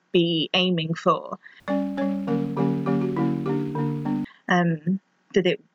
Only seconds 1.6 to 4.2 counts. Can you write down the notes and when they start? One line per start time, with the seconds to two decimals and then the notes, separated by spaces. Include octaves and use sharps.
1.68 G3 C#4 D5
1.97 G3 C#4 C#5
2.27 D3 F#3 A#3 C#4 A#4
2.57 D3 F#3 A#3 C#4 G4
2.86 D3 F#3 A#3 C#4 G4
3.01 F#4
3.16 D3 F#3 A#3 C#4 E4
3.46 D3 A#3 D4 G4
3.76 D3 A#3 D4
4.05 G3 B3 D4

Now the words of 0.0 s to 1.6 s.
be aiming for,